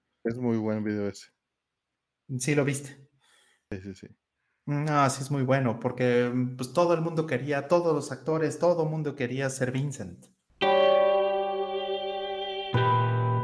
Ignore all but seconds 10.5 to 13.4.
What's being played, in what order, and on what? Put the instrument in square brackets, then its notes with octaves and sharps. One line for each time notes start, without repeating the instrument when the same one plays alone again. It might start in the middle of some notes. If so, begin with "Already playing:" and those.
[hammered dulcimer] G3 F#4 C#5 [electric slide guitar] G4
[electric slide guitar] A#2 G4 [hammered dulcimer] B4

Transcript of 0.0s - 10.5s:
Es muy buen video ese. Sí, lo viste. Sí, sí, sí. No, sí es muy bueno, porque pues todo el mundo quería, todos los actores, todo el mundo quería ser Vincent,